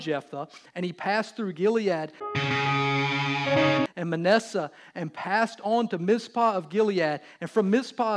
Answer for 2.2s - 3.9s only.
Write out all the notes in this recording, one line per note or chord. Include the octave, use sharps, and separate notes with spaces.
G#4
C#3
C#3
G#4
C#4
C#3 D#4